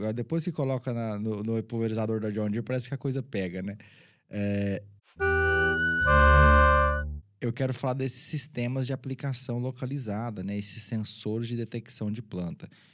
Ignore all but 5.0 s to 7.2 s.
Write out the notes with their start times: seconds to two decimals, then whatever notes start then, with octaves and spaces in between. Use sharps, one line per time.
5.20 E2 G4 F#6
6.07 D2 C5 D5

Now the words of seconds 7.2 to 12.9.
eu quero falar desses sistemas de aplicação localizada, né? Esses sensores de detecção de planta,